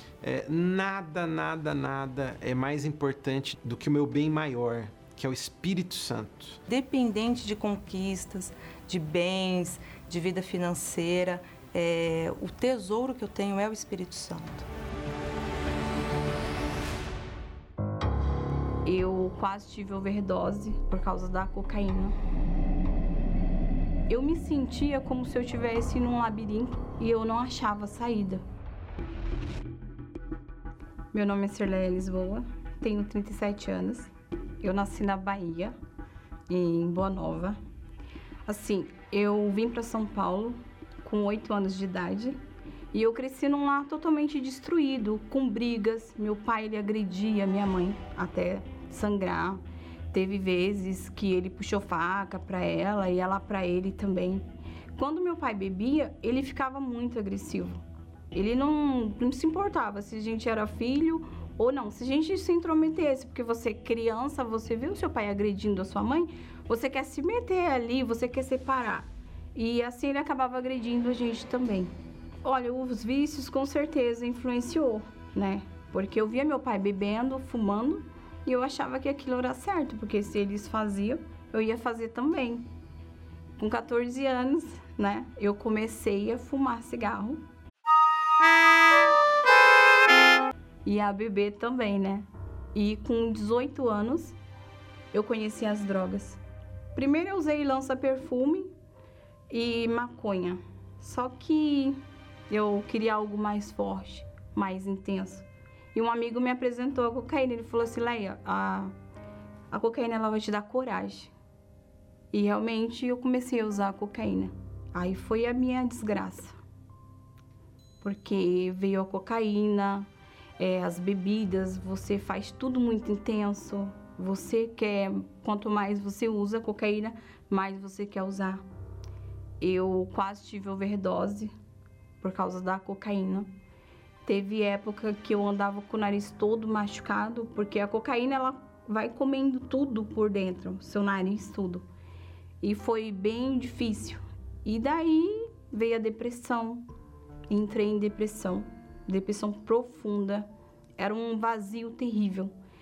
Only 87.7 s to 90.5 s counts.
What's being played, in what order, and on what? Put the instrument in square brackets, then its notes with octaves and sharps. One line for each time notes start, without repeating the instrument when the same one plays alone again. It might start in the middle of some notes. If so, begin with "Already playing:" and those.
[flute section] A#5 D#6
[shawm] E4
[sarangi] D5
[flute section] G#4 A4 [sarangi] B4 [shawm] C5
[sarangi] C4 [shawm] F4